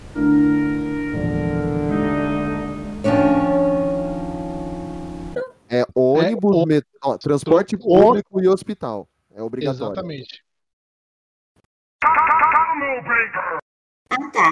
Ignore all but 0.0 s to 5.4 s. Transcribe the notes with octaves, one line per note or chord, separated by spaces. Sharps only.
D3 A3 D4 E4 A#4
E1 A#1 D3
D#2 G#3 A3 D#4
D#3 F3 C#4 D4 C#5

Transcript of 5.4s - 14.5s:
Não. É ônibus, met- ó, transporte público e hospital. É obrigatório. Exatamente. Ah, tá.